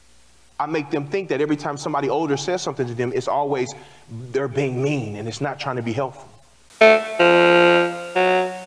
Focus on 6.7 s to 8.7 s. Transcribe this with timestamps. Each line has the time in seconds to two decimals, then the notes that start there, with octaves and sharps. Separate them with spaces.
6.81 A3
7.20 F3
8.15 F#3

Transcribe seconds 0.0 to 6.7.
I make them think that every time somebody older says something to them, it's always they're being mean and it's not trying to be helpful.